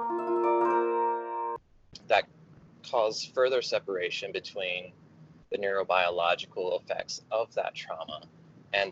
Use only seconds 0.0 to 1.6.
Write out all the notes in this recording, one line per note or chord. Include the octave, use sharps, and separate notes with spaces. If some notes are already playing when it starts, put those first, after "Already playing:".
Already playing: A#3
F4
E5
F4
E5
A#3 D5
A#3 C5
A#4